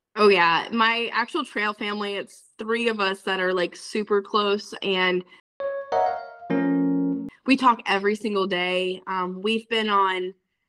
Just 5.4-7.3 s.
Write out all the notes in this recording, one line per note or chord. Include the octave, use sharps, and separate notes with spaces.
C#5
A#4 C#5 D#5 E5 F#5 A#5
F5
F3 A3 C#4 A#4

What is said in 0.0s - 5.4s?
Oh yeah, my actual trail family, it's three of us that are like super close and